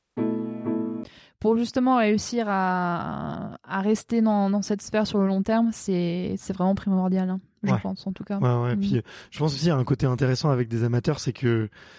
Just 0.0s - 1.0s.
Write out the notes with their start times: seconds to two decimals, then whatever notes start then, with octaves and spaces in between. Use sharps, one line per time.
0.17 B2 A3 E4
0.64 B2 A3 E4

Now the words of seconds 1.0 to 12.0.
pour justement réussir à, à rester dans, dans cette sphère sur le long terme, c'est, c'est vraiment primordial. hein. Je Ouais. pense en tout cas. Ouais, ouais. Mm. Puis, euh, je pense aussi, a un côté intéressant avec des amateurs, c'est que